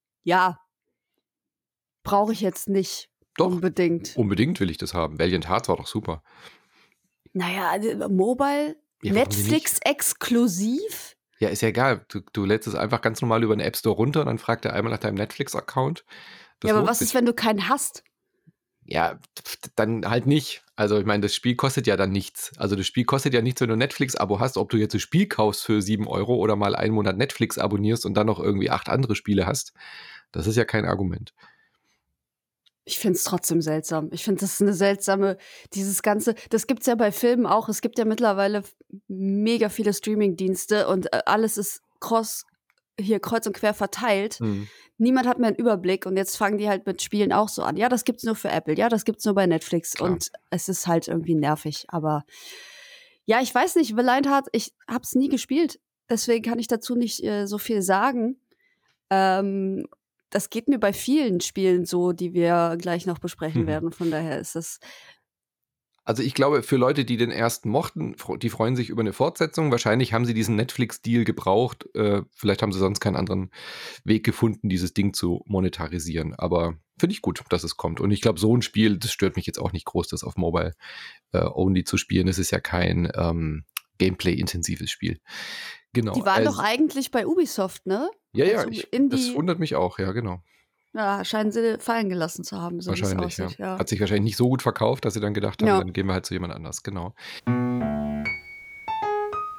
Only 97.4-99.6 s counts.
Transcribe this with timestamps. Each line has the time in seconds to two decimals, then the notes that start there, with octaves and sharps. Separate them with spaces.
97.47 B2
97.80 D2
98.25 C#7
98.88 A5
99.02 G#4
99.33 D#6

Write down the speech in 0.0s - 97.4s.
ja, brauche ich jetzt nicht doch, unbedingt. Unbedingt will ich das haben. Valiant Hearts war doch super. Naja, also, Mobile, ja, Netflix exklusiv. Ja, ist ja egal. Du, du lädst es einfach ganz normal über den App Store runter und dann fragt er einmal nach deinem Netflix-Account. Das ja, aber was sich. ist, wenn du keinen hast? Ja, dann halt nicht. Also ich meine, das Spiel kostet ja dann nichts. Also das Spiel kostet ja nichts, wenn du Netflix-Abo hast, ob du jetzt ein Spiel kaufst für sieben Euro oder mal einen Monat Netflix abonnierst und dann noch irgendwie acht andere Spiele hast. Das ist ja kein Argument. Ich finde es trotzdem seltsam. Ich finde, das ist eine seltsame, dieses Ganze, das gibt's ja bei Filmen auch. Es gibt ja mittlerweile mega viele Streaming-Dienste und äh, alles ist cross hier kreuz und quer verteilt. Mhm. Niemand hat mehr einen Überblick und jetzt fangen die halt mit Spielen auch so an. Ja, das gibt's nur für Apple, ja, das gibt's nur bei Netflix Klar. und es ist halt irgendwie nervig, aber ja, ich weiß nicht, Blind Heart, ich hab's nie gespielt, deswegen kann ich dazu nicht äh, so viel sagen. Ähm, das geht mir bei vielen Spielen so, die wir gleich noch besprechen mhm. werden. Von daher ist das also ich glaube, für Leute, die den ersten mochten, die freuen sich über eine Fortsetzung. Wahrscheinlich haben sie diesen Netflix-Deal gebraucht. Äh, vielleicht haben sie sonst keinen anderen Weg gefunden, dieses Ding zu monetarisieren. Aber finde ich gut, dass es kommt. Und ich glaube, so ein Spiel, das stört mich jetzt auch nicht groß, das auf Mobile äh, Only zu spielen. Es ist ja kein ähm, Gameplay-intensives Spiel. Genau. Die waren also, doch eigentlich bei Ubisoft, ne? Ja, ja, also ich, das wundert mich auch, ja, genau. Ja, scheinen sie fallen gelassen zu haben. So wahrscheinlich, ja. ja. Hat sich wahrscheinlich nicht so gut verkauft, dass sie dann gedacht haben, ja. dann gehen wir halt zu jemand anders. Genau.